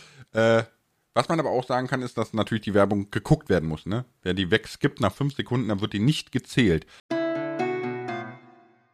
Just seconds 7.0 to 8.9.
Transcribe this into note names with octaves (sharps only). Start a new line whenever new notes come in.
D3 E4
D3
B2 F#4
B2
A2 F4